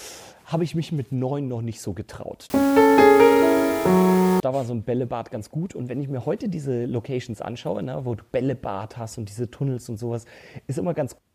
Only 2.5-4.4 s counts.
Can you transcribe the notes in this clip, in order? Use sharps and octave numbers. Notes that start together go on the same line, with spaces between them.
C#4
A4
C#4 G#4
A#4
E4
F#3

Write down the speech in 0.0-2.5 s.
Habe ich mich mit neun noch nicht so getraut.